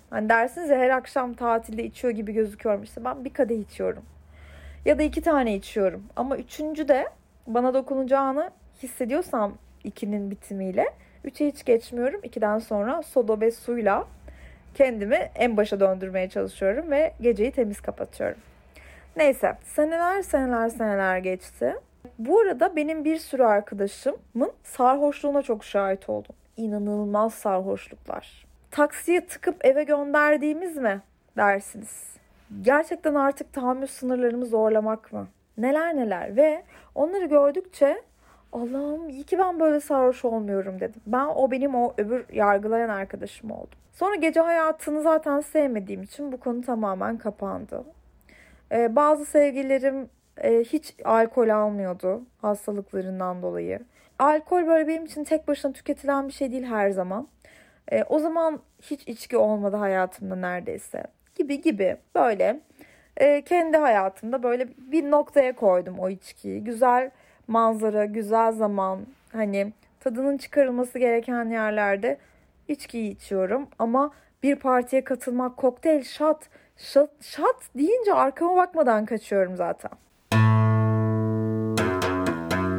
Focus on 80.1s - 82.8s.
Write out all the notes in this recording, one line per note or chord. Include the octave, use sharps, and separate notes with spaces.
A2
F#2
F#2
E2
F#2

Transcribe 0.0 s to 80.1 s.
Hani dersiniz ya her akşam tatilde içiyor gibi gözüküyorum işte ben bir kadeh içiyorum. Ya da iki tane içiyorum. Ama üçüncü de bana dokunacağını hissediyorsam ikinin bitimiyle üçe hiç geçmiyorum. İkiden sonra soda ve suyla kendimi en başa döndürmeye çalışıyorum ve geceyi temiz kapatıyorum. Neyse seneler seneler seneler geçti. Bu arada benim bir sürü arkadaşımın sarhoşluğuna çok şahit oldum. İnanılmaz sarhoşluklar. Taksiye tıkıp eve gönderdiğimiz mi dersiniz? Gerçekten artık tahammül sınırlarımı zorlamak mı? Neler neler ve onları gördükçe Allah'ım iyi ki ben böyle sarhoş olmuyorum dedim. Ben o benim o öbür yargılayan arkadaşım oldum. Sonra gece hayatını zaten sevmediğim için bu konu tamamen kapandı. Ee, bazı sevgililerim e, hiç alkol almıyordu hastalıklarından dolayı. Alkol böyle benim için tek başına tüketilen bir şey değil her zaman. E, o zaman hiç içki olmadı hayatımda neredeyse. Gibi gibi böyle e, kendi hayatımda böyle bir noktaya koydum o içkiyi. Güzel manzara, güzel zaman hani tadının çıkarılması gereken yerlerde içkiyi içiyorum. Ama bir partiye katılmak, kokteyl, şat, şat, şat deyince arkama bakmadan kaçıyorum zaten.